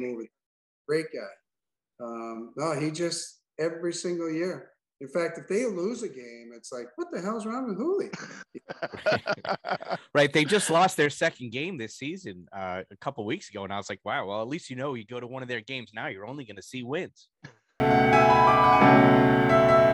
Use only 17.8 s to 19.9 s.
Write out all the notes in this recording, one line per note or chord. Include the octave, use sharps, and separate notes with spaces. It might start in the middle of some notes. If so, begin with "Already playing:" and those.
Already playing: C#2 B2 A3 F#5
F#5
E5 G#5
G#5 B5
B5 D6
F#5
G#5
C#2 B2 F#3 A3 F#5
E5
E5